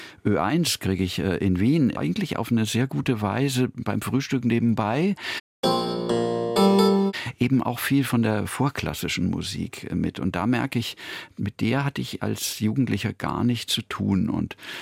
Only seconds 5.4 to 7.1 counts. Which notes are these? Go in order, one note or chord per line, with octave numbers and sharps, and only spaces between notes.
A#1 C4
A#2
G3 A4
A4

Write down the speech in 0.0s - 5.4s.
Ö1 kriege ich äh, in Wien eigentlich auf eine sehr gute Weise beim Frühstück nebenbei